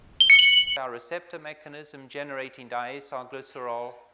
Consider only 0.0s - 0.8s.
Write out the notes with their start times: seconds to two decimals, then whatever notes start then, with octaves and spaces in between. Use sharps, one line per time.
0.20 G7
0.30 C#7
0.39 F#7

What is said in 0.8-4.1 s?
our receptor mechanism generating diacylglycerol